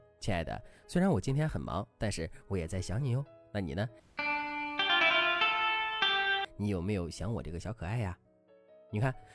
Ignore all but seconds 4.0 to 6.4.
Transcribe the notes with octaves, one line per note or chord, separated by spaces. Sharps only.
D4
G4
F4
E4
F4
A4
G4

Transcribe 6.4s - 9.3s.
你有没有想我这个小可爱呀？”你看，